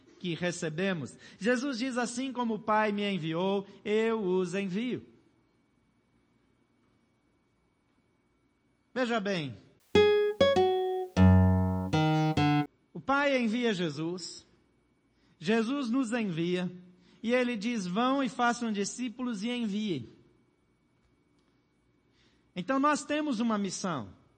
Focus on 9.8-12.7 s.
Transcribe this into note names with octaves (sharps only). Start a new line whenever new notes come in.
G#4
C#5
F#4
F#2
D#3
D3